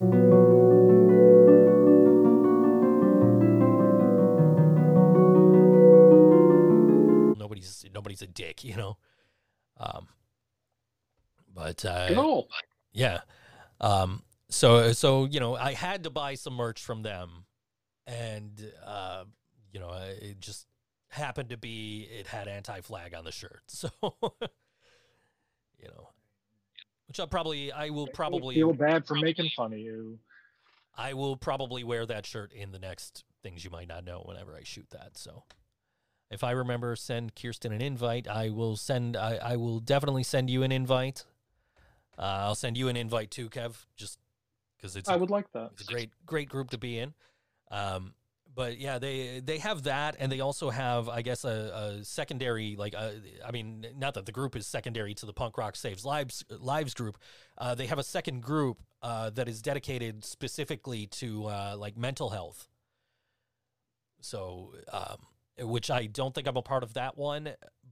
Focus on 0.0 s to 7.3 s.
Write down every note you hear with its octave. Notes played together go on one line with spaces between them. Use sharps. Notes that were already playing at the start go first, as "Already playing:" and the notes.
Already playing: A#2 F#3
B3
F#3
F#4
D4
A3
B4
F#4
D4
F#4
D4
A#3
A#3
F#4
D4
C4
G3
A#2
E4
C4
G3
B3
F#3
D#3
D#3
B3
F#3
F#4
D#4
B3
B4
F#4
D#4
F4
D4
A3
G#4
F4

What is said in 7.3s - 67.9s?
Nobody's nobody's a dick, you know. Um, but uh, Cool. yeah. Um, so so you know, I had to buy some merch from them, and uh, you know, it just happened to be it had anti-flag on the shirt. So you know, which I'll probably I will probably feel bad for making fun of you. I will probably wear that shirt in the next things you might not know whenever I shoot that. So if I remember, send Kirsten an invite. I will send. I, I will definitely send you an invite. Uh, I'll send you an invite too, Kev, just because it's I a, would like that. it's a great great group to be in. Um, but yeah, they they have that, and they also have, I guess, a, a secondary like, uh, I mean, not that the group is secondary to the Punk Rock Saves Lives Lives group. Uh, they have a second group uh, that is dedicated specifically to uh, like mental health. So, um, which I don't think I'm a part of that one,